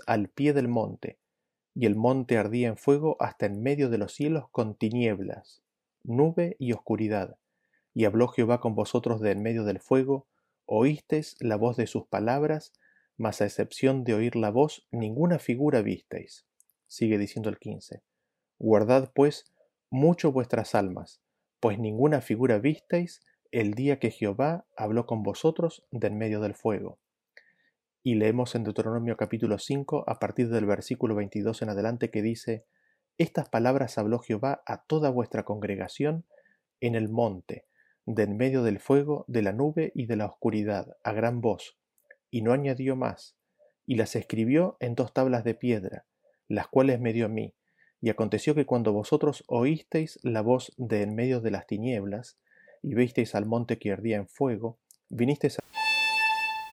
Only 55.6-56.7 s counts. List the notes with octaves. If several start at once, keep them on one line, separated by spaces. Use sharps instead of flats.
A5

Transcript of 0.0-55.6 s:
al pie del monte, y el monte ardía en fuego hasta en medio de los cielos con tinieblas, nube y oscuridad, y habló Jehová con vosotros de en medio del fuego, oísteis la voz de sus palabras, mas a excepción de oír la voz, ninguna figura visteis. Sigue diciendo el 15. Guardad pues mucho vuestras almas, pues ninguna figura visteis el día que Jehová habló con vosotros de en medio del fuego. Y leemos en Deuteronomio capítulo 5 a partir del versículo 22 en adelante que dice, Estas palabras habló Jehová a toda vuestra congregación en el monte, de en medio del fuego, de la nube y de la oscuridad, a gran voz, y no añadió más, y las escribió en dos tablas de piedra, las cuales me dio a mí. Y aconteció que cuando vosotros oísteis la voz de en medio de las tinieblas, y visteis al monte que ardía en fuego, vinisteis